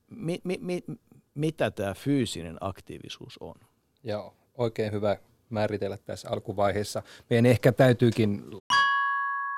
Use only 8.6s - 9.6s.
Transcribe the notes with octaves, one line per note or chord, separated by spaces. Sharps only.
B5 C#6 G#6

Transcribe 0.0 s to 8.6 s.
Mi- mi- mi- mitä tämä fyysinen aktiivisuus on? Joo, oikein hyvä määritellä tässä alkuvaiheessa. Meidän ehkä täytyykin